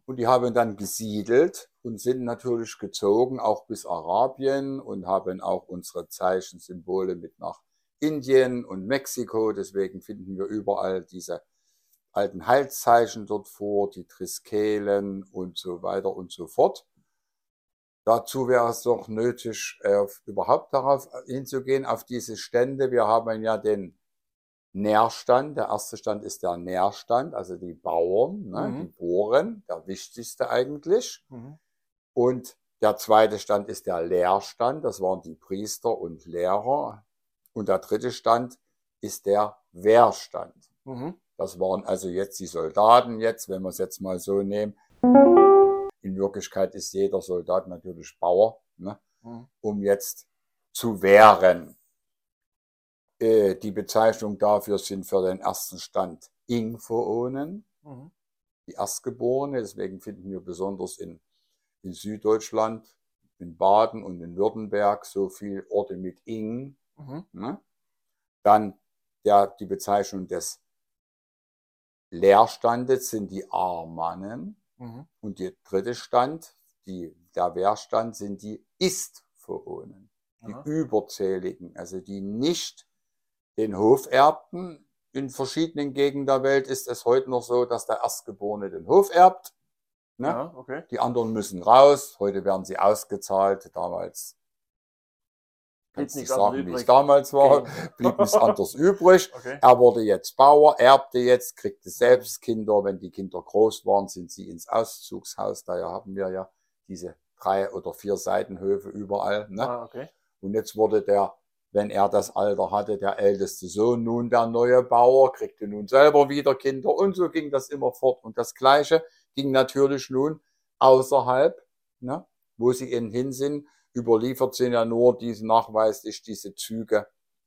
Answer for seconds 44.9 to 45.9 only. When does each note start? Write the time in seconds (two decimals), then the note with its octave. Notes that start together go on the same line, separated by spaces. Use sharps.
45.04 B3
45.15 C#4
45.26 F4
45.37 G4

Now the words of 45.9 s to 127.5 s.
In Wirklichkeit ist jeder Soldat natürlich Bauer, ne, mhm. um jetzt zu wehren. Äh, die Bezeichnung dafür sind für den ersten Stand Ingfoonen, mhm. die Erstgeborene. Deswegen finden wir besonders in, in Süddeutschland, in Baden und in Württemberg so viele Orte mit Ing. Mhm. Ne? Dann der, die Bezeichnung des Leerstandes sind die Armannen. Mhm. Und der dritte Stand, die, der Wehrstand, sind die Istfoonen, die Aha. Überzähligen, also die nicht den Hof erbten. In verschiedenen Gegenden der Welt ist es heute noch so, dass der Erstgeborene den Hof erbt. Ne? Ja, okay. Die anderen müssen raus. Heute werden sie ausgezahlt. Damals kannst nicht sagen, wie es damals war. Okay. Blieb nichts anderes übrig. Okay. Er wurde jetzt Bauer, erbte jetzt, kriegte selbst Kinder. Wenn die Kinder groß waren, sind sie ins Auszugshaus. Daher haben wir ja diese drei oder vier Seitenhöfe überall. Ne? Ah, okay. Und jetzt wurde der wenn er das Alter hatte, der älteste Sohn, nun der neue Bauer, kriegte nun selber wieder Kinder und so ging das immer fort. Und das Gleiche ging natürlich nun außerhalb, ne, wo sie eben hin sind. Überliefert sind ja nur diese nachweislich diese Züge